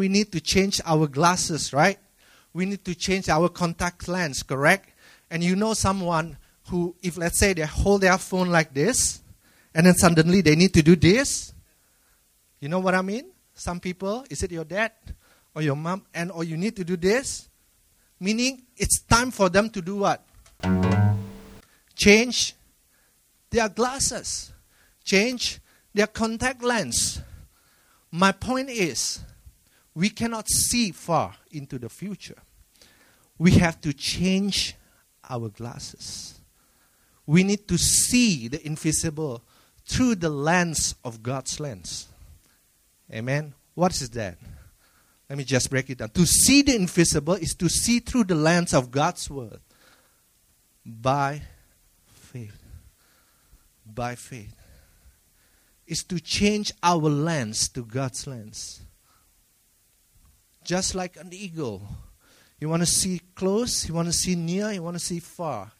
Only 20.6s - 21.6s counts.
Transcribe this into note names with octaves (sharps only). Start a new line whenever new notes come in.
F#2
A2
G#2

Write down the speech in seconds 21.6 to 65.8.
change their glasses, change their contact lens. My point is, we cannot see far into the future. We have to change our glasses. We need to see the invisible through the lens of God's lens. Amen. What is that? Let me just break it down. To see the invisible is to see through the lens of God's word by faith. By faith. Is to change our lens to God's lens. Just like an eagle. You want to see close, you want to see near, you want to see far.